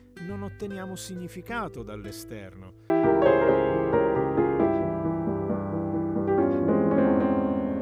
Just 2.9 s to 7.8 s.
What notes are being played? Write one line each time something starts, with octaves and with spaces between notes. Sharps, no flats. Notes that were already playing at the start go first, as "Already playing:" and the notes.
Already playing: E3 E4 G4
C#2 G4 A#4
C#5
C#3 G#4 C5
A#4
C#2 G#4 C5
E3
C#2 A#4 C#5
C#3 G4 A#4
C#2 F4 G#4
G2 E4 G4
E3
E3
G2
G2
E3
E3
G2
G4
E2 C#4 F4
E3
G#3 C4
E3
C#4
G#3 C4
E2
C4